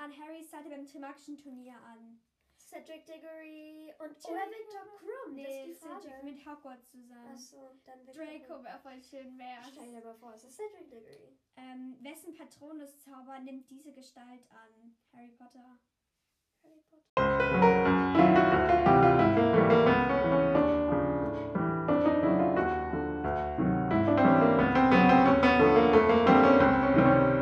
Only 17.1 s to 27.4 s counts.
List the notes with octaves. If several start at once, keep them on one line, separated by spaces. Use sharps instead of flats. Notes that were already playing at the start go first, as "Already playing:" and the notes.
C#2 C5
B4
C#3 F#3
A#4
F#2
E4
D#3 F#3 F4
F#4
D2 F#4
F4
C3 E3 G3 G4
F4
G#2 E4
A#3
E3 G3 A3
A#3
C#2 B3
C#4
C#3 E3
C#4
D#2 D4
C#3 F3
A2
E3 G3
F2 D4
D#4
C#3 F#3 E4
F4
D#2 F#4
D3 F3
D2
C3 D#3 F#3
G#2 E4
D4
C4
E3 G3 C#4
A#3
C#2 B3
C4
C#3 F#3 B3
C4
D#2 C#4
B3
D3 F3 A3
A#3
F2 A3
A#3
D3 G3 C4
C#4
C#2 C4
C#4
C3 D#3 G3 C4
C#4